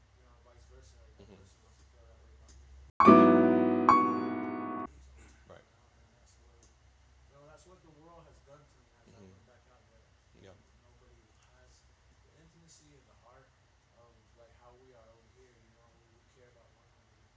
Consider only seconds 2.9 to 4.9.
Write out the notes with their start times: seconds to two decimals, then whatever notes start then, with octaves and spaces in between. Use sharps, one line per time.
3.00 C#6
3.05 G#2 F#3 B3 E4 D6
3.89 C#6